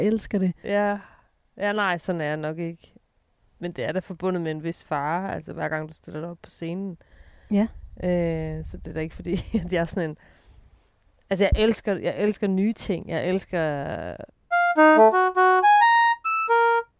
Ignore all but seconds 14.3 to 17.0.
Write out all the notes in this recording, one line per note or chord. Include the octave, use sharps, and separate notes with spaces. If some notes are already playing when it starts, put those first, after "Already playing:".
F5
D#4
A3
F#4
F#4
G#5
A#5
E6
A#4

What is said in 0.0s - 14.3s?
elsker det. ja. Ja, nej, sådan er jeg nok ikke. Men det er da forbundet med en vis fare, altså hver gang du stiller dig op på scenen. Ja. Øh, så det er da ikke fordi, at jeg er sådan en... Altså, jeg elsker, jeg elsker nye ting. Jeg elsker...